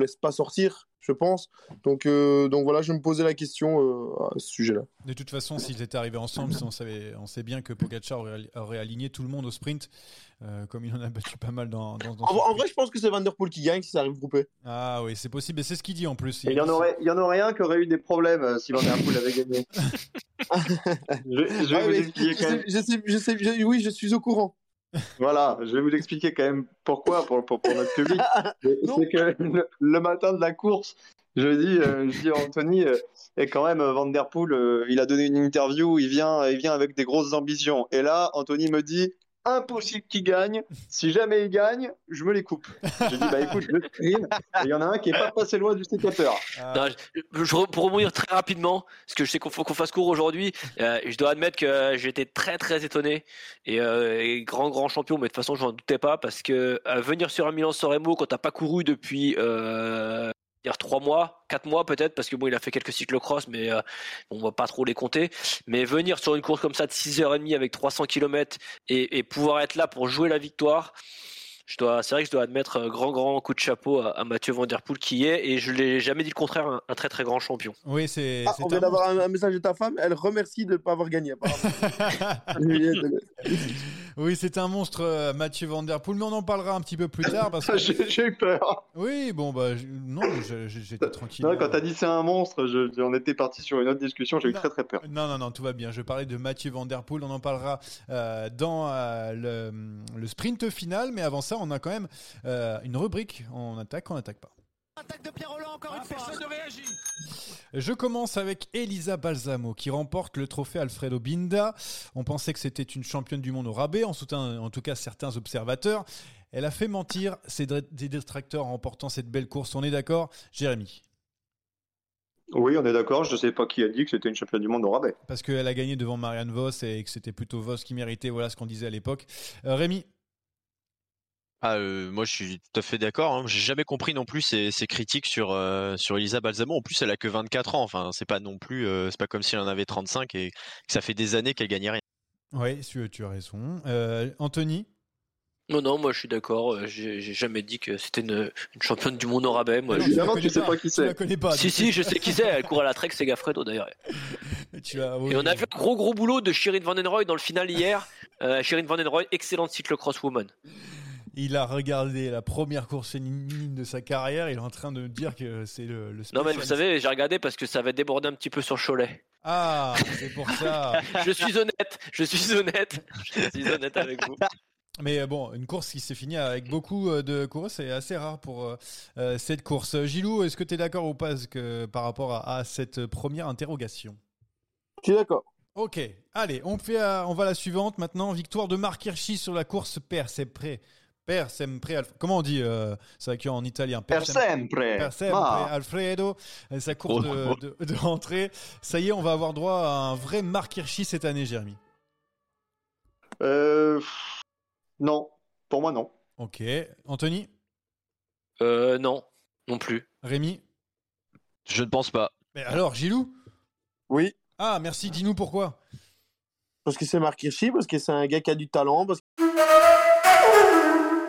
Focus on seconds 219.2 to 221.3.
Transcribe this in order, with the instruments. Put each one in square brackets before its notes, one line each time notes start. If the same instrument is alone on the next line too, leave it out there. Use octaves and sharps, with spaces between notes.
[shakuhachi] E4
D#5
D#5
E5
F#5
E5
A4
G#4
F#4
E4
D#4
E4
D#4
E4